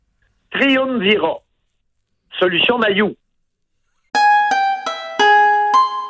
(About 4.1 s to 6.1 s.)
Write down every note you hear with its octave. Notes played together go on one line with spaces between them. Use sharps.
G#5
G5
E5
G#4
C6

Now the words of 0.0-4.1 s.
Triumvirat. Solution Mayou.